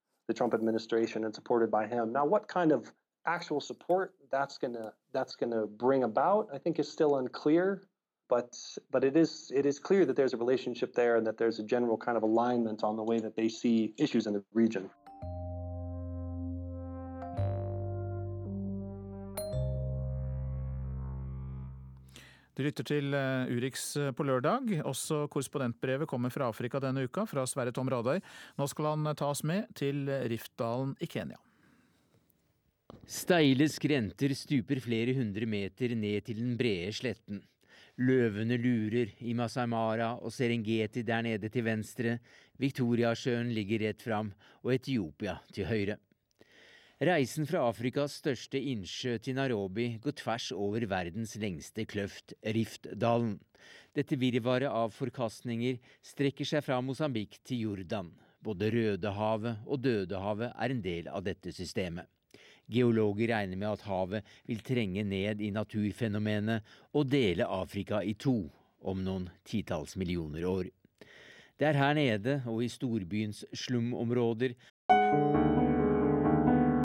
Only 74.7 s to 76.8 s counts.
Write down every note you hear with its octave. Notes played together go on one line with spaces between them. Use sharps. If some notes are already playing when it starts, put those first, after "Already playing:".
G#3 F#5
D3
D#2
B3
G#3
D3
D#2
B3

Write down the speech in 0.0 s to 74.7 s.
the Trump administration and supported by him. Now, what kind of actual support that's gonna that's gonna bring about, I think, is still unclear. But but it is it is clear that there's a relationship there and that there's a general kind of alignment on the way that they see issues in the region. Du lytter til eh, Urix eh, på lørdag. Også korrespondentbrevet kommer fra Afrika denne uka, fra Sverre Tom Radøy. Nå skal han ta oss med til Riftdalen i Kenya. Steile skrenter stuper flere hundre meter ned til den brede sletten. Løvene lurer i Masai Mara og Serengeti der nede til venstre, Viktoriasjøen ligger rett fram og Etiopia til høyre. Reisen fra Afrikas største innsjø til Nairobi går tvers over verdens lengste kløft, Riftdalen. Dette virvaret av forkastninger strekker seg fra Mosambik til Jordan. Både Rødehavet og Dødehavet er en del av dette systemet. Geologer regner med at havet vil trenge ned i naturfenomenet og dele Afrika i to om noen titalls millioner år. Det er her nede og i storbyens slumområder